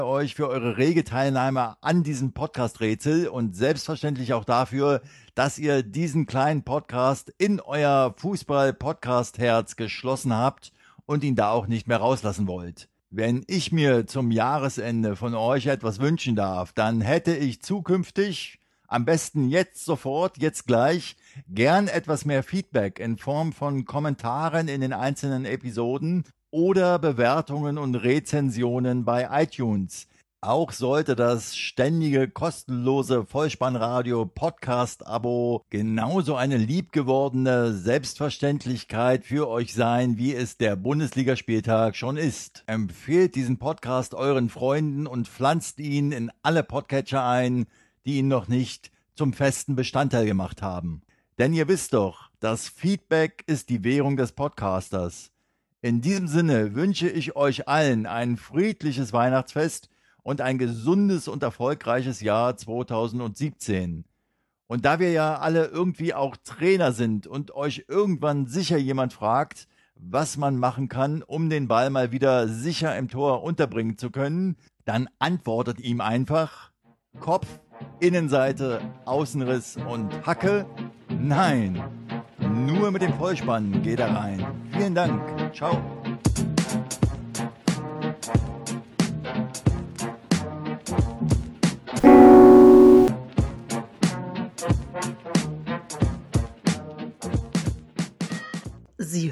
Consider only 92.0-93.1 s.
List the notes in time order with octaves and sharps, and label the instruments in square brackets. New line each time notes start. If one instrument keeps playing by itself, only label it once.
[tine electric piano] B3 C#4 D4 F#4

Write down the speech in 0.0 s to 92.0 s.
euch für eure rege Teilnahme an diesem Podcast-Rätsel und selbstverständlich auch dafür, dass ihr diesen kleinen Podcast in euer Fußball-Podcast-Herz geschlossen habt und ihn da auch nicht mehr rauslassen wollt. Wenn ich mir zum Jahresende von euch etwas wünschen darf, dann hätte ich zukünftig, am besten jetzt sofort, jetzt gleich, gern etwas mehr Feedback in Form von Kommentaren in den einzelnen Episoden oder Bewertungen und Rezensionen bei iTunes. Auch sollte das ständige kostenlose Vollspannradio Podcast Abo genauso eine liebgewordene Selbstverständlichkeit für euch sein, wie es der Bundesligaspieltag schon ist. Empfehlt diesen Podcast euren Freunden und pflanzt ihn in alle Podcatcher ein, die ihn noch nicht zum festen Bestandteil gemacht haben. Denn ihr wisst doch, das Feedback ist die Währung des Podcasters. In diesem Sinne wünsche ich euch allen ein friedliches Weihnachtsfest und ein gesundes und erfolgreiches Jahr 2017. Und da wir ja alle irgendwie auch Trainer sind und euch irgendwann sicher jemand fragt, was man machen kann, um den Ball mal wieder sicher im Tor unterbringen zu können, dann antwortet ihm einfach Kopf, Innenseite, Außenriss und Hacke. Nein, nur mit dem Vollspann geht er rein. Vielen Dank. Ciao.